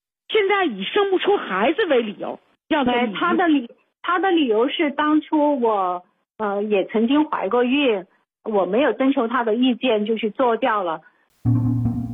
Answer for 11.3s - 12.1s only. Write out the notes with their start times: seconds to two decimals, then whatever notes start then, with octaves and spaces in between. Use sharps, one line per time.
11.45 A#2 B3 C#4
11.55 C4 D4
11.65 B3 C#4
11.85 A#3 C4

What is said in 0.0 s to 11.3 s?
现在以生不出孩子为理由，要跟他的理他的理由是当初我呃也曾经怀过孕，我没有征求他的意见就去做掉了。